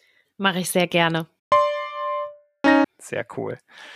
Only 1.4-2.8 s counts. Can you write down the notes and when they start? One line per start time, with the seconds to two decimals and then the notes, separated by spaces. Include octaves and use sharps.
1.52 D5 C6
2.64 C#4 D#4 A#6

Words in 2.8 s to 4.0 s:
Sehr cool.